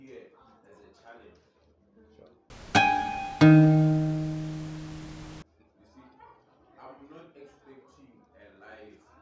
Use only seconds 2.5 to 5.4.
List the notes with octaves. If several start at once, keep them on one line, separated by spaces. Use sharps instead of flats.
G5 G#5
D#3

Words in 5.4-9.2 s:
You see, I'm not expecting a life